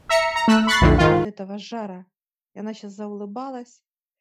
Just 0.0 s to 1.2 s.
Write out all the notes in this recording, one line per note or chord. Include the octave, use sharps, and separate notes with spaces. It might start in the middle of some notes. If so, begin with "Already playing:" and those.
E5 A#5 C#7
A#5
A3 E6 F#6
B5 C#6 F#6 A6 C7
B1 F2 A2 D3
G#2 D#3 F4